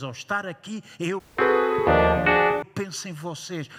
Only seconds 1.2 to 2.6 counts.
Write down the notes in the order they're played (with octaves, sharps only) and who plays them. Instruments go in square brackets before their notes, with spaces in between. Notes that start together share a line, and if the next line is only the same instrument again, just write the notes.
[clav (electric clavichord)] C4 [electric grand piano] F#4 G#4 B4 [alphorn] A4
[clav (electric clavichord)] D#2 [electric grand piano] F3 [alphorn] A3 [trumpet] D4
[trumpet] D4 [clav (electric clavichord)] F#4 [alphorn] G#4